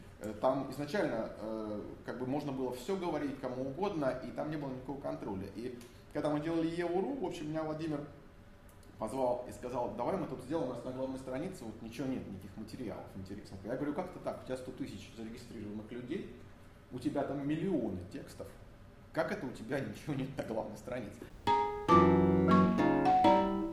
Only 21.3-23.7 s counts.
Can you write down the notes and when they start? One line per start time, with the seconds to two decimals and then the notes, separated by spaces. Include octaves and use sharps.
21.47 G#4 A#5
21.88 F#2 E3 F4 A5 D6
22.48 F#3 A#3 C#6
22.78 C#3 D#4 F4
23.05 F#5
23.24 G3 E4 D5 A#5